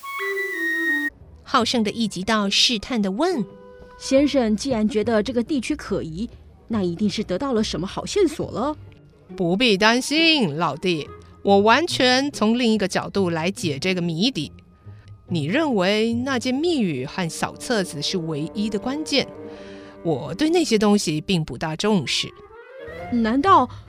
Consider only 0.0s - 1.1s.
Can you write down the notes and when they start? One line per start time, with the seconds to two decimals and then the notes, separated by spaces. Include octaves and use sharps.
0.03 C#6
0.19 G4 B6
0.36 F#4 B6
0.53 E4 A#6
0.69 E4
0.87 D4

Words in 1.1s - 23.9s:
好胜的一级道试探地问：“先生，既然觉得这个地区可疑，那一定是得到了什么好线索了。不必担心，老弟，我完全从另一个角度来解这个谜底。你认为那件密语和小册子是唯一的关键？我对那些东西并不大重视。难道